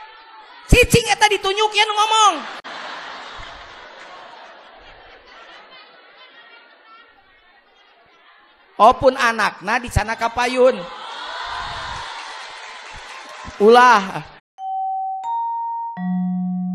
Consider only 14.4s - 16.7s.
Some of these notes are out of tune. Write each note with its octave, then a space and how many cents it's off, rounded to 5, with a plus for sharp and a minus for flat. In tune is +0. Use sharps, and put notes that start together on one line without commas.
G5 -40
A#5 -10
F#3 -30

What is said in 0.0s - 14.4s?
Cicing eta ditunjuk ya ngomong. Opun anak, nah di sana kapayun. Ulah